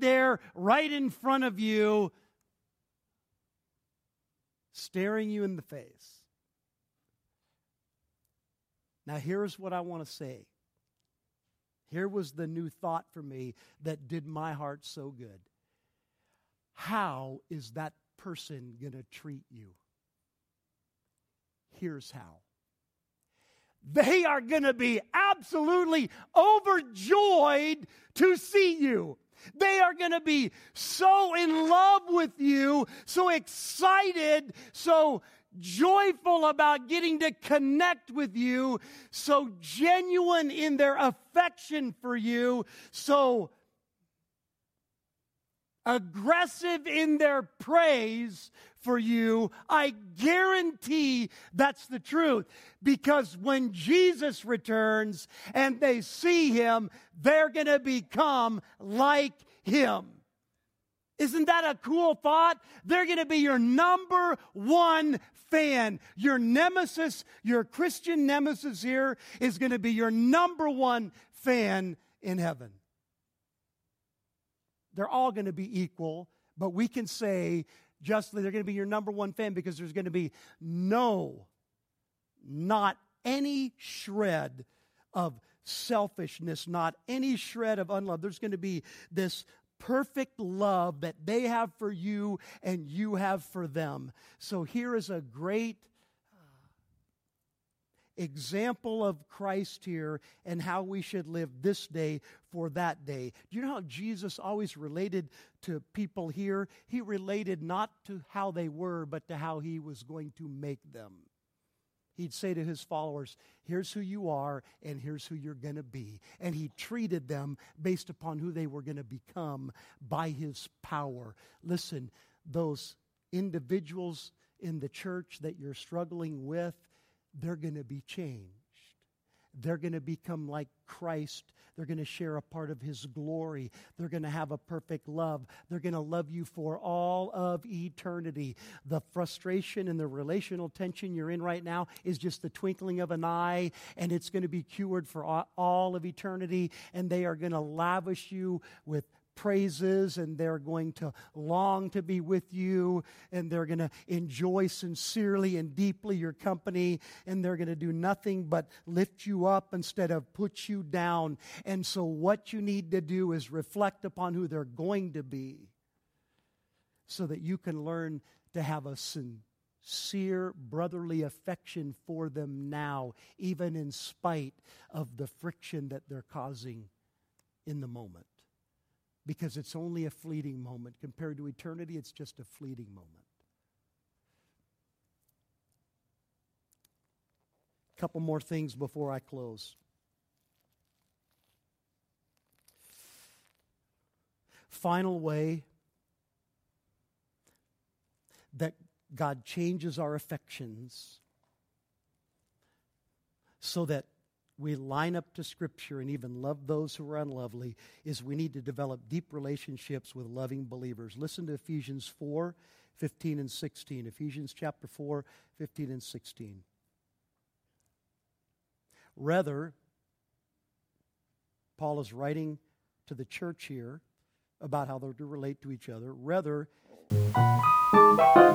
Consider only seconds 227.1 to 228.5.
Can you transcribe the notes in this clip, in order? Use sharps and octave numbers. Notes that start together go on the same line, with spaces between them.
G#2
A#2 F#5 B5
B5 D#6
G#3 D#4 A5 D6
B4 E5 G5 C#6
G#3 D#4 F4 C5 D#5 F#5